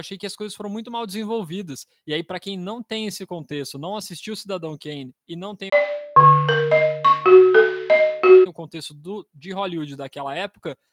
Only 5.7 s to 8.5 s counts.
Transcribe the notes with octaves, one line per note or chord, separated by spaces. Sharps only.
D5
D3
A#4
D#5
C#6
F#4
A4
D#5
F#4